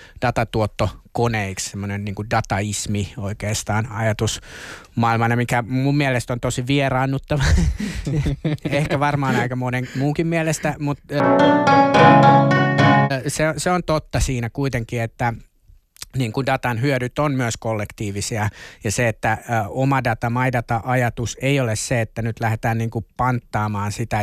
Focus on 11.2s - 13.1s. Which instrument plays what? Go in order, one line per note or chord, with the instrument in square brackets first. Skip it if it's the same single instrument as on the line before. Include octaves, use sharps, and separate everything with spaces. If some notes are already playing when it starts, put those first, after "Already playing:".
Already playing: [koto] B2 F#3 A3 C#4
D4
C#4
C#3 E3 G#3 B3
C#4
F#4
C#3 G#3 F#4